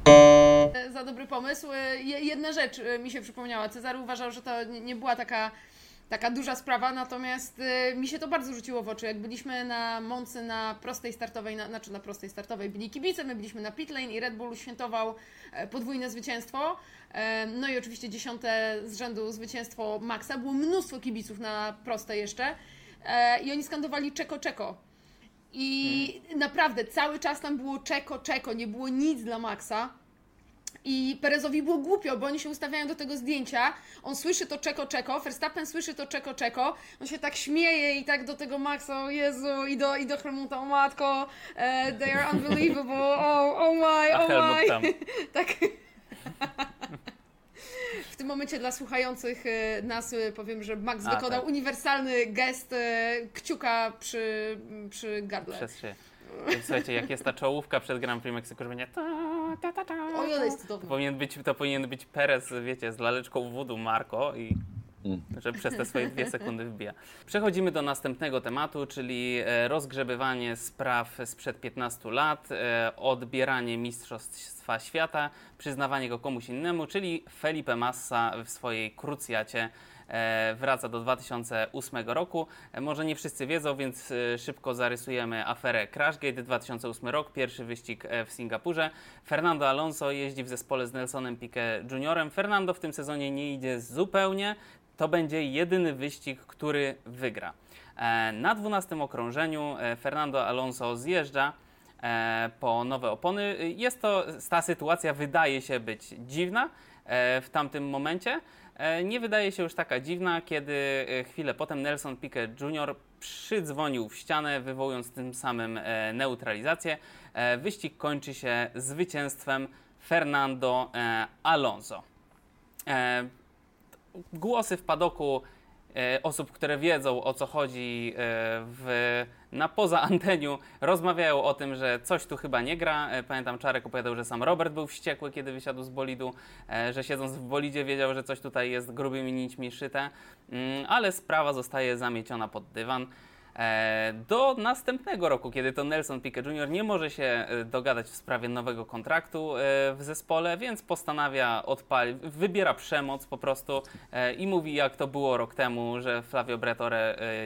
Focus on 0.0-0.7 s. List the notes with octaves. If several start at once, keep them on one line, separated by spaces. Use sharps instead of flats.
D3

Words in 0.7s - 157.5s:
za dobry pomysł. E, je- Jedna rzecz e, mi się przypomniała. Cezary uważał, że to nie była taka, taka duża sprawa, natomiast e, mi się to bardzo rzuciło w oczy. Jak byliśmy na Moncy na prostej startowej, na, znaczy na prostej startowej byli kibice, my byliśmy na pit lane i Red Bull świętował e, podwójne zwycięstwo. E, No i oczywiście dziesiąte z rzędu zwycięstwo Maxa. Było mnóstwo kibiców na prostej jeszcze. E, I oni skandowali czeko czeko. I naprawdę cały czas tam było czeko, czeko, nie było nic dla Maxa. I Perezowi było głupio, bo oni się ustawiają do tego zdjęcia. On słyszy to czeko, czeko, Verstappen słyszy to czeko, czeko. On się tak śmieje i tak do tego Maxa, o Jezu, i do, i do Helmuta, o matko, e, they are unbelievable, oh, oh my, oh my. tak. W tym momencie dla słuchających e, nas e, powiem, że Max A, wykonał tak. uniwersalny gest kciuka przy, przy gardle. Przez się. Słuchajcie, jak jest ta czołówka przed Grand Prix Meksyku, że będzie ta, ta, ta, ta, Oj, ona jest to cudowna. powinien być, to powinien być Perez, wiecie, z laleczką wodu Marco i Mm. Że przez te swoje dwie sekundy wbija. Przechodzimy do następnego tematu, czyli e, rozgrzebywanie spraw sprzed 15 lat, e, odbieranie Mistrzostwa Świata, przyznawanie go komuś innemu, czyli Felipe Massa w swojej krucjacie E, wraca do 2008 roku. E, może nie wszyscy wiedzą, więc e, szybko zarysujemy aferę Crashgate 2008 rok, pierwszy wyścig w Singapurze. Fernando Alonso jeździ w zespole z Nelsonem Piquet Juniorem. Fernando w tym sezonie nie idzie zupełnie. To będzie jedyny wyścig, który wygra. Na 12 okrążeniu Fernando Alonso zjeżdża po nowe opony. Jest to, ta sytuacja wydaje się być dziwna w tamtym momencie, E, nie wydaje się już taka dziwna, kiedy e, chwilę potem Nelson Piquet Jr. przydzwonił w ścianę, wywołując tym samym e, neutralizację. Wyścig kończy się zwycięstwem Fernando Alonso. Głosy w padoku E, osób, które wiedzą o co chodzi e, w, na poza anteniu, rozmawiają o tym, że coś tu chyba nie gra. E, pamiętam, Czarek opowiadał, że sam Robert był wściekły, kiedy wysiadł z bolidu, że siedząc w bolidzie wiedział, że coś tutaj jest grubymi nićmi szyte, mm, ale sprawa zostaje zamieciona pod dywan. E, do następnego roku, kiedy to Nelson Piquet Jr. nie może się e, dogadać w sprawie nowego kontraktu e, w zespole, więc postanawia odpalić, wybiera przemoc po prostu i mówi jak to było rok temu, że Flavio Bretore,